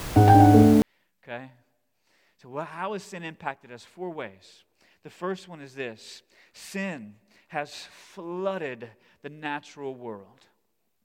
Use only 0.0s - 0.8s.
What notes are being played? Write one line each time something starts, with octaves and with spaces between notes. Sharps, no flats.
G#2 F#5
G5
D4
F#5
A3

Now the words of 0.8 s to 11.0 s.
Okay? So, well, how has sin impacted us? Four ways. The first one is this sin has flooded the natural world,